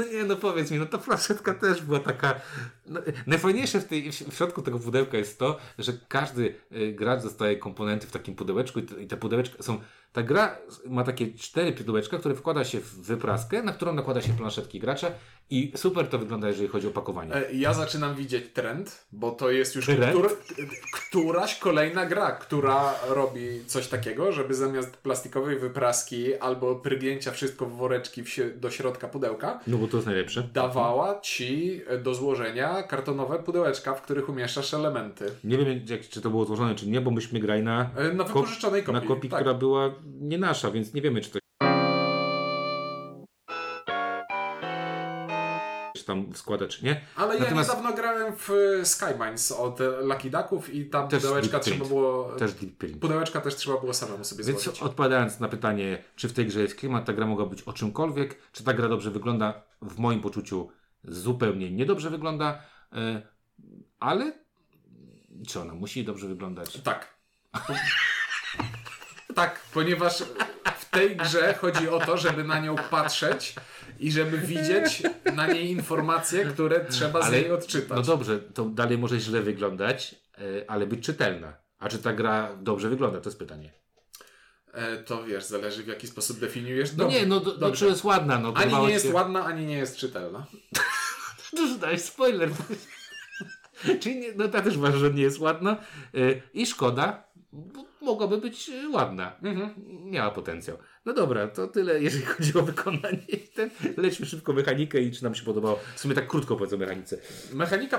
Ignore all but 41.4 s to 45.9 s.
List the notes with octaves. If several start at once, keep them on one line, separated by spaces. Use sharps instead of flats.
C#3 F3 C4 D5
A2 G#4 B4 E6
G2 A#4 C#5 F5 C#6
D#2 D4 G5 B5
E3 C#4 F#4 A4 C5 F#5
G#3 D#4 D#5 A5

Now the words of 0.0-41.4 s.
nie, no powiedz mi, no ta flaszetka też była taka... No, najfajniejsze w, tej, w środku tego pudełka jest to, że każdy y, gracz dostaje komponenty w takim pudełeczku i te, i te pudełeczka są... Ta gra ma takie cztery pudełeczka, które wkłada się w wypraskę, na którą nakłada się planszetki gracza i super to wygląda, jeżeli chodzi o pakowanie. E, Ja zaczynam widzieć trend, bo to jest już któr, któraś kolejna gra, która robi coś takiego, żeby zamiast plastikowej wypraski albo prygnięcia wszystko w woreczki do środka pudełka, No bo to jest najlepsze. dawała ci do złożenia kartonowe pudełeczka, w których umieszczasz elementy. Nie wiem, jak, czy to było złożone, czy nie, bo myśmy grali na, E, na wypożyczonej kopii, na kopii tak. która była nie nasza, więc nie wiemy, czy